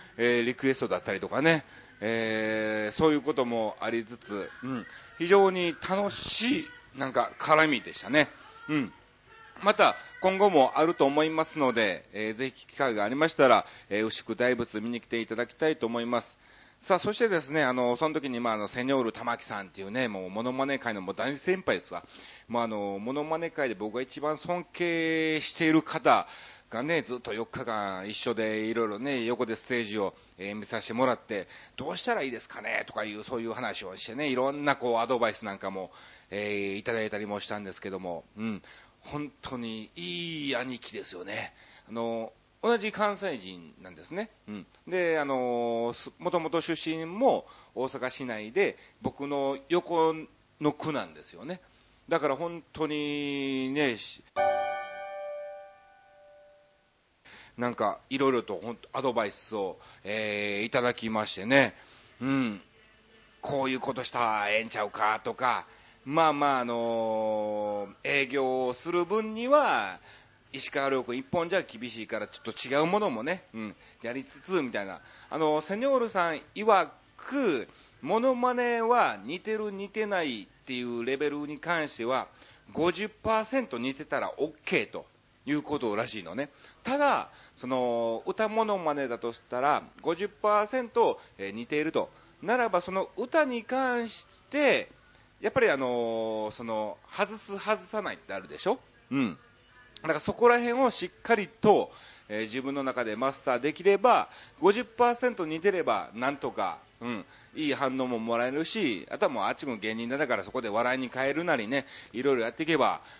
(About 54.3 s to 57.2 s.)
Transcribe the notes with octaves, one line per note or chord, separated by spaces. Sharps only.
D5 F#5 G5